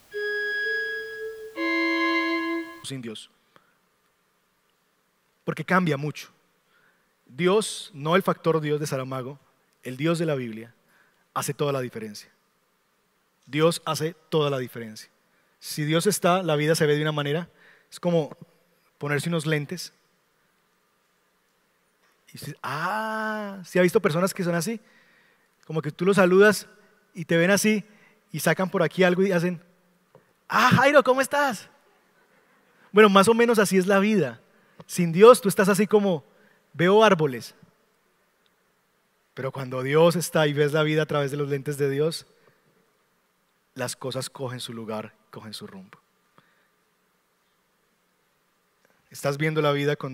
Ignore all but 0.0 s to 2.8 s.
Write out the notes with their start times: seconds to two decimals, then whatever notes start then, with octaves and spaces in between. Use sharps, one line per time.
0.14 G#4 G#6
0.64 A4
1.57 E4 C#5 C6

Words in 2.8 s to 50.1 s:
sin Dios? Porque cambia mucho. Dios, no el factor Dios de Saramago, el Dios de la Biblia, hace toda la diferencia. Dios hace toda la diferencia. Si Dios está, la vida se ve de una manera, es como ponerse unos lentes. Y ah, ¿sí ha visto personas que son así? Como que tú los saludas y te ven así y sacan por aquí algo y hacen, ah, Jairo, ¿cómo estás? Bueno, más o menos así es la vida. Sin Dios tú estás así como, veo árboles. Pero cuando Dios está y ves la vida a través de los lentes de Dios, las cosas cogen su lugar, cogen su rumbo. ¿Estás viendo la vida con